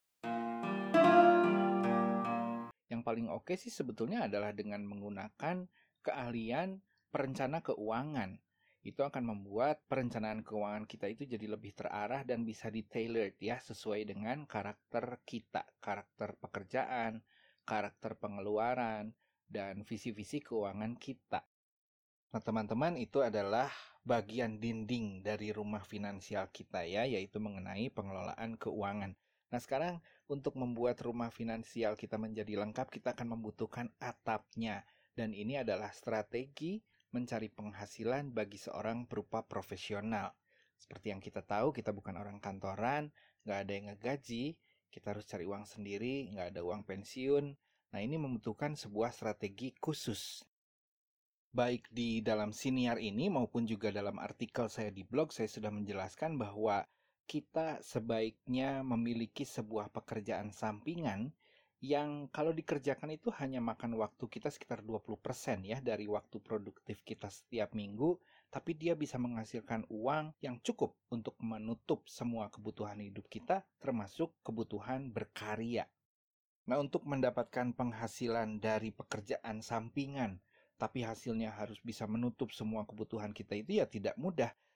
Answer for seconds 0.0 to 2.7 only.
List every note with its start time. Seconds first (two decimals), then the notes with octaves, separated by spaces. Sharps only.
0.24 A#2
0.63 G3
0.94 E4
1.04 A#2 F4
1.43 G3
1.83 A#2
2.25 A#2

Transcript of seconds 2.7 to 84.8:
Yang paling oke sih sebetulnya adalah dengan menggunakan keahlian perencana keuangan itu akan membuat perencanaan keuangan kita itu jadi lebih terarah dan bisa di-tailored ya sesuai dengan karakter kita, karakter pekerjaan, karakter pengeluaran, dan visi-visi keuangan kita. Nah, teman-teman, itu adalah bagian dinding dari rumah finansial kita ya, yaitu mengenai pengelolaan keuangan. Nah, sekarang untuk membuat rumah finansial kita menjadi lengkap, kita akan membutuhkan atapnya. Dan ini adalah strategi mencari penghasilan bagi seorang berupa profesional. Seperti yang kita tahu, kita bukan orang kantoran, nggak ada yang ngegaji, kita harus cari uang sendiri, nggak ada uang pensiun. Nah ini membutuhkan sebuah strategi khusus. Baik di dalam siniar ini maupun juga dalam artikel saya di blog, saya sudah menjelaskan bahwa kita sebaiknya memiliki sebuah pekerjaan sampingan yang kalau dikerjakan itu hanya makan waktu kita sekitar 20% ya dari waktu produktif kita setiap minggu, tapi dia bisa menghasilkan uang yang cukup untuk menutup semua kebutuhan hidup kita termasuk kebutuhan berkarya. Nah, untuk mendapatkan penghasilan dari pekerjaan sampingan, tapi hasilnya harus bisa menutup semua kebutuhan kita itu ya tidak mudah.